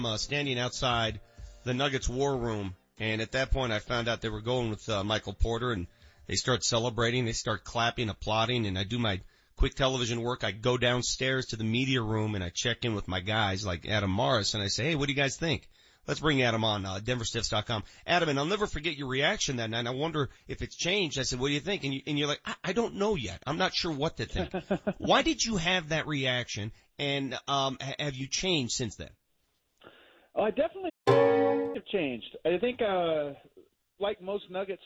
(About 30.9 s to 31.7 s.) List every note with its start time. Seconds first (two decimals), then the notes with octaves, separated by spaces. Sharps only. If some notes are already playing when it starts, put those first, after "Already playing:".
31.07 A2 C3 C#4 A#4